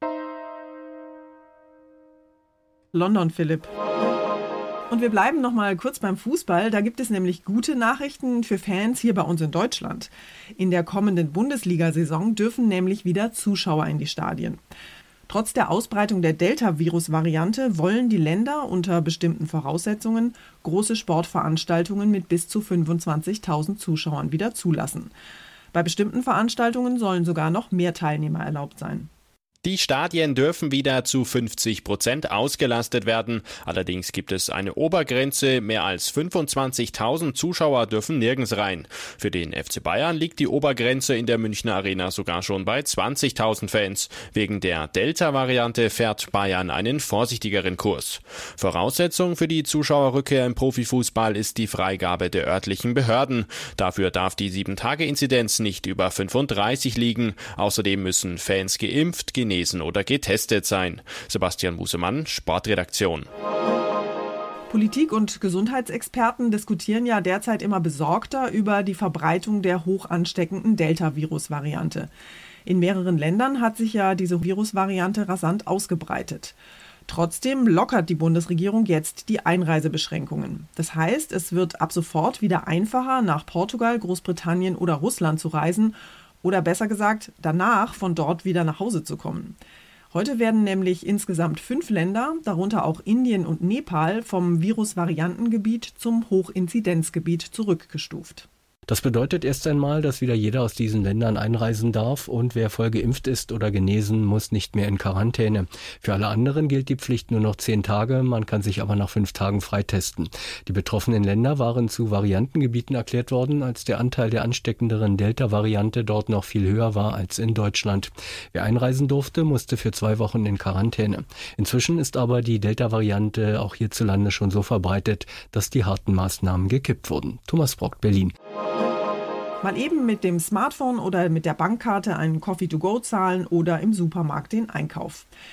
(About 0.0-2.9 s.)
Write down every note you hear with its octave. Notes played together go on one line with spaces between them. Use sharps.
D#4 C5 E5 A#5 C6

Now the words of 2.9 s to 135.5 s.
London, Philipp. Und wir bleiben noch mal kurz beim Fußball. Da gibt es nämlich gute Nachrichten für Fans hier bei uns in Deutschland. In der kommenden Bundesliga-Saison dürfen nämlich wieder Zuschauer in die Stadien. Trotz der Ausbreitung der Delta-Virus-Variante wollen die Länder unter bestimmten Voraussetzungen große Sportveranstaltungen mit bis zu 25.000 Zuschauern wieder zulassen. Bei bestimmten Veranstaltungen sollen sogar noch mehr Teilnehmer erlaubt sein. Die Stadien dürfen wieder zu 50 Prozent ausgelastet werden. Allerdings gibt es eine Obergrenze. Mehr als 25.000 Zuschauer dürfen nirgends rein. Für den FC Bayern liegt die Obergrenze in der Münchner Arena sogar schon bei 20.000 Fans. Wegen der Delta-Variante fährt Bayern einen vorsichtigeren Kurs. Voraussetzung für die Zuschauerrückkehr im Profifußball ist die Freigabe der örtlichen Behörden. Dafür darf die 7-Tage-Inzidenz nicht über 35 liegen. Außerdem müssen Fans geimpft, genesen oder getestet sein. Sebastian Musemann, Sportredaktion. Politik und Gesundheitsexperten diskutieren ja derzeit immer besorgter über die Verbreitung der hoch ansteckenden Delta-Virus-Variante. In mehreren Ländern hat sich ja diese Virusvariante rasant ausgebreitet. Trotzdem lockert die Bundesregierung jetzt die Einreisebeschränkungen. Das heißt, es wird ab sofort wieder einfacher, nach Portugal, Großbritannien oder Russland zu reisen oder besser gesagt, danach von dort wieder nach Hause zu kommen. Heute werden nämlich insgesamt fünf Länder, darunter auch Indien und Nepal, vom Virusvariantengebiet zum Hochinzidenzgebiet zurückgestuft. Das bedeutet erst einmal, dass wieder jeder aus diesen Ländern einreisen darf und wer voll geimpft ist oder genesen, muss nicht mehr in Quarantäne. Für alle anderen gilt die Pflicht nur noch zehn Tage, man kann sich aber nach fünf Tagen freitesten. Die betroffenen Länder waren zu Variantengebieten erklärt worden, als der Anteil der ansteckenderen Delta-Variante dort noch viel höher war als in Deutschland. Wer einreisen durfte, musste für zwei Wochen in Quarantäne. Inzwischen ist aber die Delta-Variante auch hierzulande schon so verbreitet, dass die harten Maßnahmen gekippt wurden. Thomas Brock, Berlin. Mal eben mit dem Smartphone oder mit der Bankkarte einen Coffee to go zahlen oder im Supermarkt den Einkauf.